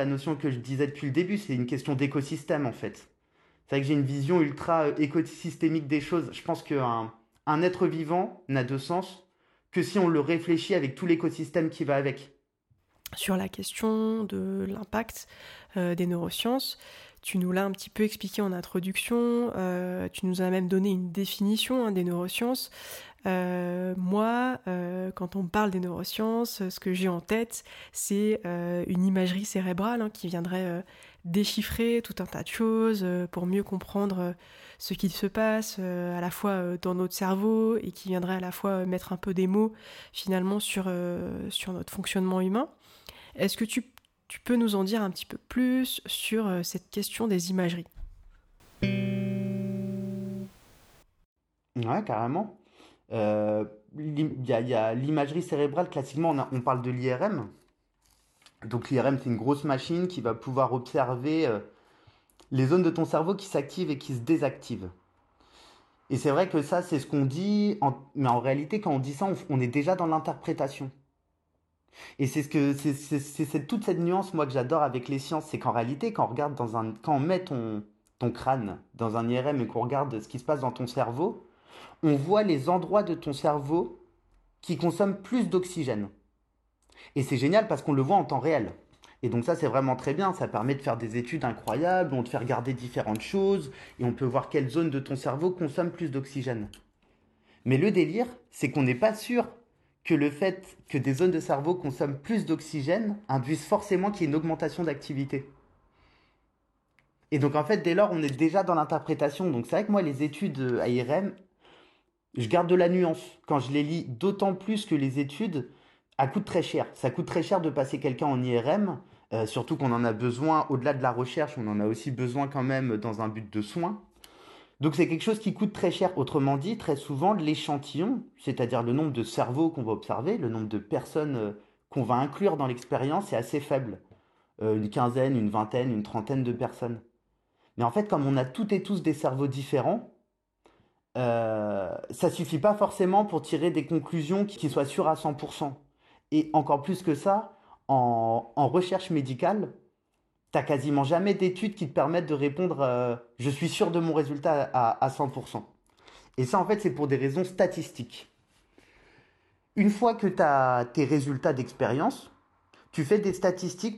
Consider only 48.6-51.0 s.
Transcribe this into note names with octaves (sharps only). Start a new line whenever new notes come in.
B2 G3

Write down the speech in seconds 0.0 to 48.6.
la notion que je disais depuis le début, c'est une question d'écosystème en fait. C'est vrai que j'ai une vision ultra euh, écosystémique des choses. Je pense qu'un un être vivant n'a de sens que si on le réfléchit avec tout l'écosystème qui va avec. Sur la question de l'impact euh, des neurosciences, tu nous l'as un petit peu expliqué en introduction, euh, tu nous as même donné une définition hein, des neurosciences. Euh, moi, euh, quand on parle des neurosciences, ce que j'ai en tête, c'est euh, une imagerie cérébrale hein, qui viendrait euh, déchiffrer tout un tas de choses pour mieux comprendre ce qu'il se passe à la fois dans notre cerveau et qui viendrait à la fois mettre un peu des mots finalement sur, sur notre fonctionnement humain. Est-ce que tu tu peux nous en dire un petit peu plus sur euh, cette question des imageries?